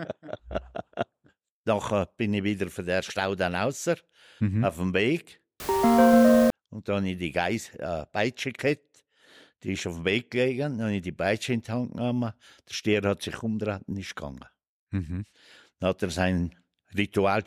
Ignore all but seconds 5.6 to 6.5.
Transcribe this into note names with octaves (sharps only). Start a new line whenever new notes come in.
G4 A#5
A#3 F5
A#3 C5
A#3 C5
D#5
A#3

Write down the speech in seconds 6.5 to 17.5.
Und dann habe ich die Geis, äh, Peitsche gehabt. Die ist auf dem Weg gelegen. Dann habe ich die Peitsche in die Hand genommen. Der Stier hat sich umgedreht und ist gegangen. Mhm. Dann hat er sein Ritual